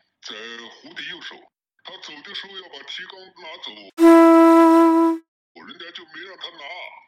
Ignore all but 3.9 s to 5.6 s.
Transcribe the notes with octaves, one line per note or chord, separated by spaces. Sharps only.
E4